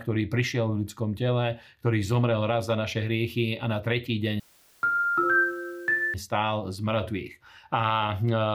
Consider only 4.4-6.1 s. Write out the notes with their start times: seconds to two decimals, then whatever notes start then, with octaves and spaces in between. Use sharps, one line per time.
4.83 F6
5.18 F4 E6
5.23 C5
5.30 G6
5.88 A6